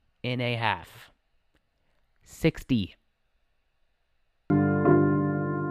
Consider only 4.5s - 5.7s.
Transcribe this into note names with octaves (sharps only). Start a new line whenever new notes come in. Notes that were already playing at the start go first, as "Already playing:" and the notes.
Already playing: G2 D3 G3 F4
G2 D3 G3 F4